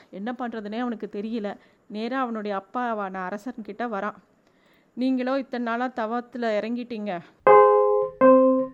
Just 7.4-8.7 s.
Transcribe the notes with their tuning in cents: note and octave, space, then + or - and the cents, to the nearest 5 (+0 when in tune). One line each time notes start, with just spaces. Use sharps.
G#4 +0 C5 -20
C4 +0 C5 -10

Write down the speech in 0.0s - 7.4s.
என்ன பண்ணுறதுனே அவனுக்கு தெரியல. நேராக அவனுடைய அப்பாவான அரசன்கிட்ட வரான். நீங்களோ இத்தனை நாளாக தவத்தில் இறங்கிட்டீங்க.